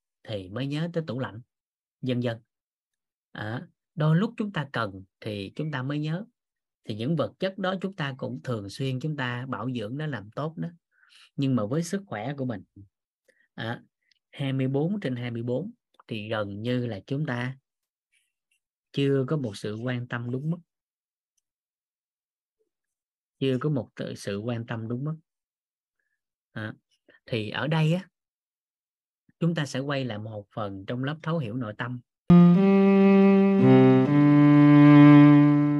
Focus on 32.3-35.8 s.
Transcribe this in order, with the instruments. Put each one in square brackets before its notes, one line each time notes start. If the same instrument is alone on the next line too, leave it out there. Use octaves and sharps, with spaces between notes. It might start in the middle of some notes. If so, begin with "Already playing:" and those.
Already playing: [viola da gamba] F3
G3
C3
D3